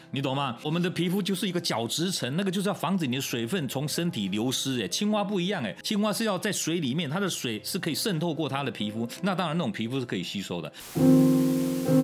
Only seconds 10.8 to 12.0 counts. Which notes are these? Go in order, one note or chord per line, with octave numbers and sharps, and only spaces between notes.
F2 D#3 C4
D#3 C4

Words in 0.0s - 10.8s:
你懂吗？我们的皮肤就是一个角质层，那个就是要防止你的水分从身体流失。哎，青蛙不一样哎，青蛙是要在水里面，它的水是可以渗透过它的皮肤。那当然，那种皮肤是可以吸收的。